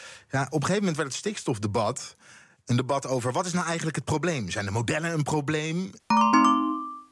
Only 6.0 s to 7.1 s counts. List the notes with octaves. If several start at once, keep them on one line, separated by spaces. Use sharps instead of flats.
A3 A#5
D6
C6
C4 D#4 C6
D6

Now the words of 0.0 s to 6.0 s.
Ja, op een gegeven moment werd het stikstofdebat een debat over wat is nou eigenlijk het probleem? Zijn de modellen een probleem?